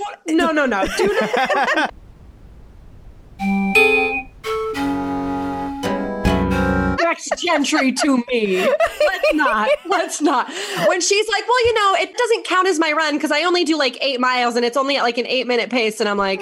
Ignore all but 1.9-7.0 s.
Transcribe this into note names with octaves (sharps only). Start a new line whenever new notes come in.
G3 G5
C4 G#4 A4 D#7
A4 C#6
F#2 C#3 C#4
G3 G#3 B3 E4
C2 F#2 A3 B3 F#4 E5 G#5
C4 C#4 A#4 C5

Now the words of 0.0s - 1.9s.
no, no, no. Do not